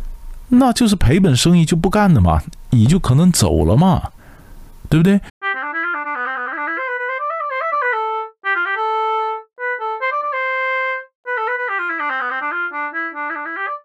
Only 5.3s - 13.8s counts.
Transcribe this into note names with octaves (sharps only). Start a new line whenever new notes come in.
G4
C4
D4
E4
F4
D4
D4
B3
C4
B3
C4
E4
D4
E4
C5
B4
B4
C5
D5
E5
D5
C5
E5
D5
B4
A4
G4
F4
G4
A4
B4
A4
C5
D5
D5
C5
B4
A4
B4
B4
G4
F4
E4
D4
C4
B3
C4
D4
F4
D4
E4
D4
E4
D4
E4
G4
D5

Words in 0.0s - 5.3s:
那就是赔本生意就不干了嘛。乙就可能走了嘛，对不对？